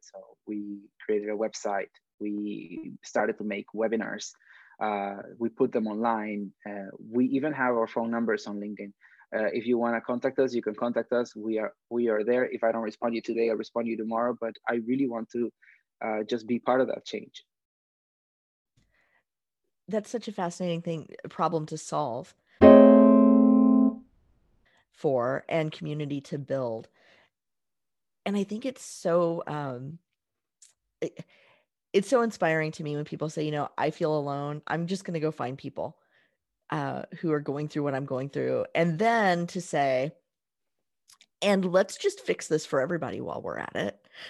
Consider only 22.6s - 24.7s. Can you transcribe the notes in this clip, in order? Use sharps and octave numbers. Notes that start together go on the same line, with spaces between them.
A3 C4 G#4 C#5 D#5